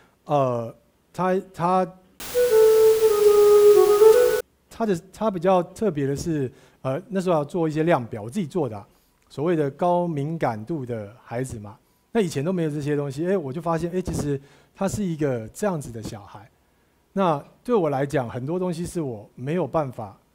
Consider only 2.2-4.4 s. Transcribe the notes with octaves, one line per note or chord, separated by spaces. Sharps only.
B4
A4
A4
G#4
G#4
F#4
G#4
A4
B4